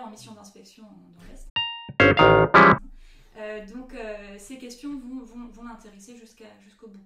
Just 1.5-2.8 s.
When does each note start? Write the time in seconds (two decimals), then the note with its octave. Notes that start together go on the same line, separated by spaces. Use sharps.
1.56 A#5
2.00 G1 C#4 C5 F5
2.17 A1 D#3 F5
2.54 E3 F3 G3 G#3 C#4 E4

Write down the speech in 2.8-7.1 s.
Hein. Euh, donc euh, ces questions vont, vont, l'intéresser jusqu'au bout.